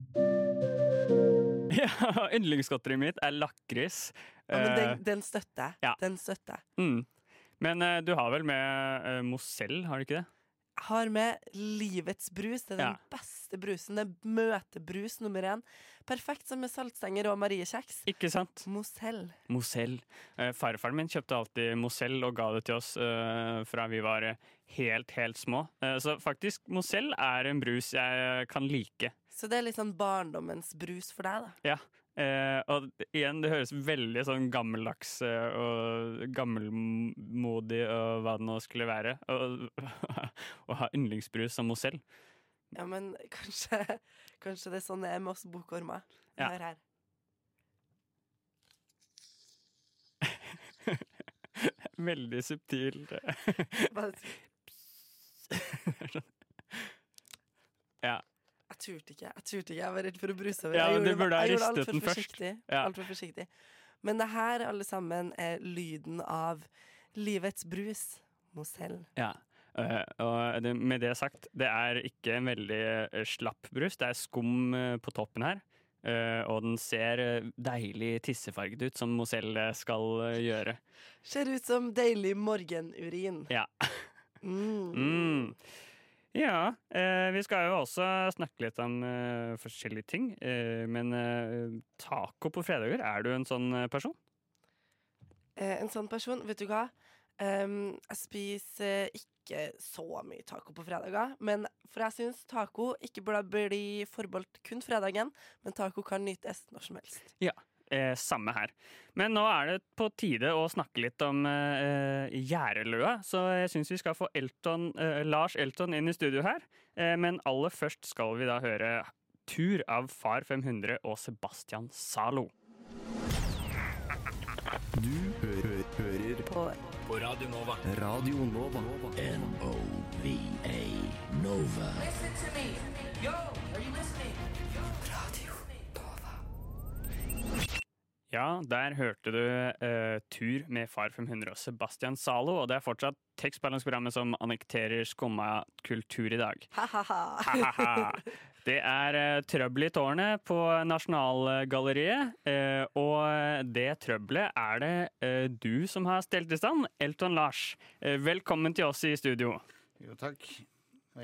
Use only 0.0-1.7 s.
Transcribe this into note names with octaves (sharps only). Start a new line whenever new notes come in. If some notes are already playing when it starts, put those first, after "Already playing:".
Already playing: C3
G3 C4 F4 D5
C3 C5
D5
C5
G3 C4 F4 A#4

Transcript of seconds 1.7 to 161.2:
Ja, Yndlingsgodteriet mitt er lakris. Ja, men Eh, den, den støtter jeg. ja. Den støtter jeg. mm. Men uh, du har vel med uh, Mozell, har du ikke det? Jeg har med livets brus. Det er den Ja. beste brusen. Det er møtebrus nummer én. Perfekt som med saltstenger og mariekjeks. Ikke sant? Mozell. Mozell. Uh, farfaren min kjøpte alltid Mozell og ga det til oss fra vi var helt, helt små. Så faktisk, Mozell er en brus jeg kan like. Så det er litt sånn barndommens brus for deg, da. Ja. Eh, og igjen, det høres veldig sånn gammeldags eh, og gammelmodig og hva det nå skulle være. å- ha yndlingsbrus som Mozell. Ja, men kanskje, kanskje det er sånn det er med oss bokormer. Ja. Hør her. Veldig subtil. Bare- Ja. Turte ikke. Jeg turte ikke, jeg var redd for å bruse over. Ja, jeg gjorde, burde jeg gjorde altfor alt for forsiktig. Ja. Alt for forsiktig. Men det her, alle sammen, er lyden av livets brus. Mosell. Ja. Uh, og det, med det sagt, det er ikke en veldig eh, slapp brus. Det er skum eh, på toppen her. Uh, og den ser deilig tissefarget ut, som Mozell eh, skal gjøre. Ser ut som deilig morgenurin. Ja. Mm. Mm. Ja, eh, vi skal jo også snakke litt om eh, forskjellige ting. Eh, men eh, taco på fredager, er du en sånn eh, person? Eh, en sånn person, vet du hva? Um, jeg spiser ikke så mye taco på fredager, men for jeg syns taco ikke burde bli forbeholdt kun fredagen, men taco kan nytes når som helst. Ja, eh, samme her. Men nå er det på tide å snakke litt om eh, gjerdeløa, så jeg syns vi skal få Elton, eh, Lars Elton inn i studio her. Eh, men aller først skal vi da høre Tur av Far 500 og Sebastian Zalo. Du hø hø hører På på Radio Nova. Radio Nova. N-O-V-A Nova. Listen to me. Yo, are you listening? Ja, der hørte du uh, Tur med Far 500 og Sebastian Zalo, og det er fortsatt tekstbalanseprogrammet som annekterer skumma kultur i dag. ha-ha-ha. Det er uh, trøbbel i tårnet på Nasjonalgalleriet, uh, og det trøbbelet er det uh, du som har stelt i stand, Elton Lars. Velkommen til oss i studio. Jo, takk. Og